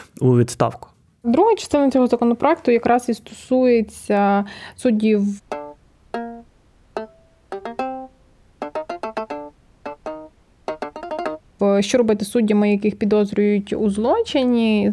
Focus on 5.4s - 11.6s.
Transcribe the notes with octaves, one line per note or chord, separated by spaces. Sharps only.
D3 D4
A#3
A3
G3
A#3
C4
D3 D4
D#3 D#4
F3 F4
A3 A4
A3 A4
D3 D4
D3 D4
D#3 D#4
D#3 D#4
D3 D4
D#4
F4
D#4
F4
D#3 D#4